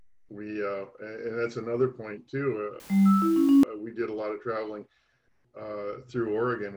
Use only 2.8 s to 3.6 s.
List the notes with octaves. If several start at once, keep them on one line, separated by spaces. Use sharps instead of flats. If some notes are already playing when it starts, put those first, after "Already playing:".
G3
E6
E4
C#4
C#4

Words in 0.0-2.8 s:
we uh, and that's another point too.